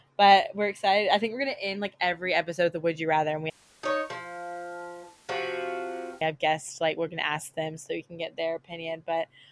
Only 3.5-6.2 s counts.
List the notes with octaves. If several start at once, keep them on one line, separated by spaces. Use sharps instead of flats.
D#4 C#5
F3
C3 F3 F#4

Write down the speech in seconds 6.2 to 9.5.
have guests like we're gonna ask them so we can get their opinion. But